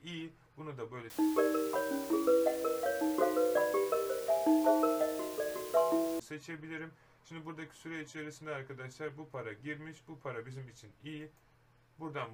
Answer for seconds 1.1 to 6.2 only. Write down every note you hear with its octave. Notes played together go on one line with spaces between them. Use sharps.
D#4
G4 A#4 D5
A#4
C#5 F#5 B5
C#4
E4 G#4
B4
D#5 F#5
A#4
C#5 F5
D#4
F#4 A4 C5 F5
B4
D5 F#5 B5
G4
A#4 D#5
C5
E5 G#5
D#4
G#4 C5 E5 A5
A#4
D#5 F#5
F#4
A4 D5
F#4
B4 E5 G#5 C6
E4